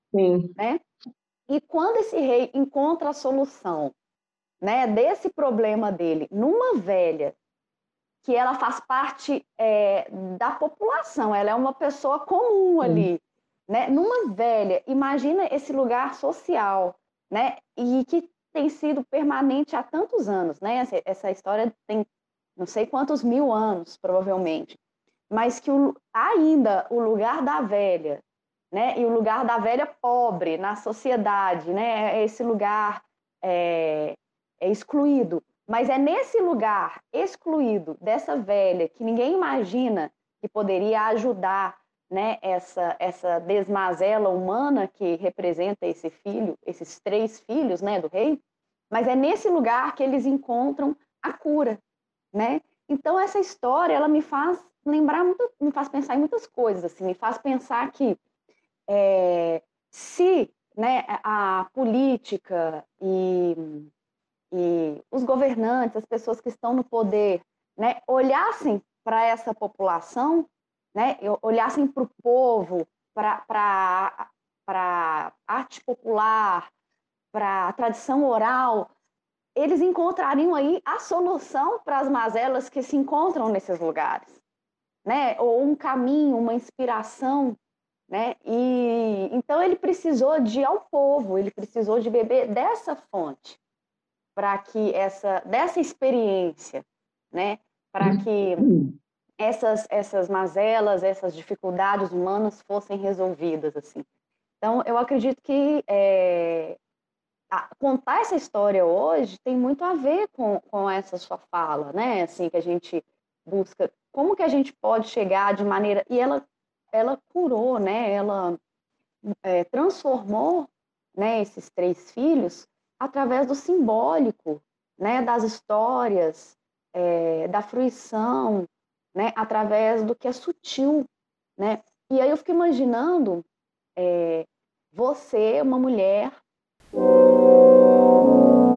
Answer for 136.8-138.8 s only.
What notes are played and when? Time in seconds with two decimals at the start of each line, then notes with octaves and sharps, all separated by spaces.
136.95 F#3 B3 D#4 G4 C5
138.19 B2 F#3 A3 C#4